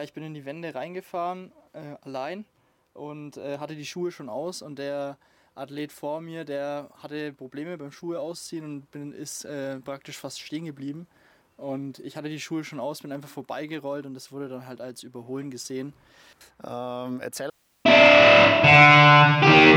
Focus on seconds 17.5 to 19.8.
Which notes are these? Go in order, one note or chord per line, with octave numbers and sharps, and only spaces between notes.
D4 E4
D3
D#3 G4